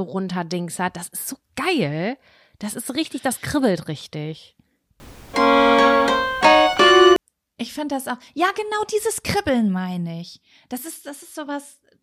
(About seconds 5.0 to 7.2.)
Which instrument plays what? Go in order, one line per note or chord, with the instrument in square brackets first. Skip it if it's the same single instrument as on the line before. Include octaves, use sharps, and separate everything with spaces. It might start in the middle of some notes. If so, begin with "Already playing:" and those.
[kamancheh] A#3 C#4 [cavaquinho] C6
[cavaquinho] C#5
C5
[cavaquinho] D#4 C#5 [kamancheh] F#5
[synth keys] F4 F#4 [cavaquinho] D5 [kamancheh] F#6